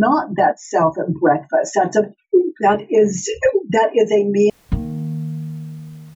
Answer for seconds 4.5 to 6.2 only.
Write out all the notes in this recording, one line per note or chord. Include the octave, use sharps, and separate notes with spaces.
D#3 A#3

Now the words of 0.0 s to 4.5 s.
not that self at breakfast. That's a that is that is a me